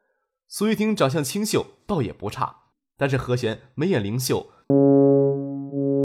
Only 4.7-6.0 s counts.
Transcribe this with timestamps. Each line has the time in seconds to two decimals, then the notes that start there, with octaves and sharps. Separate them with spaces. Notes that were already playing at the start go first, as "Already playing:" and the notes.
Already playing: C#3
5.72 C#3